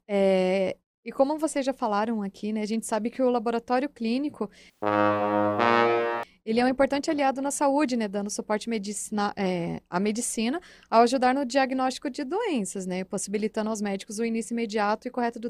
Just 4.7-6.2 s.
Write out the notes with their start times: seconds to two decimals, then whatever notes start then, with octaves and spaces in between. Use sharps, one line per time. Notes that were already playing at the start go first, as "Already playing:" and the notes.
4.82 G#2
5.20 G#2
5.58 A#2